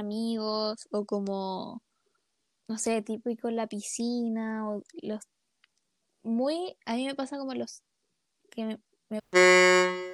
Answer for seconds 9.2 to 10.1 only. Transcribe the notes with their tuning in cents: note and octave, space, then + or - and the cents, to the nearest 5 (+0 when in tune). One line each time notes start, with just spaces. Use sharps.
F#3 -25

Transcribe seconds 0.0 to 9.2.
amigos o como, no sé, típico en la piscina o los muy, a mí me pasa como los que me, me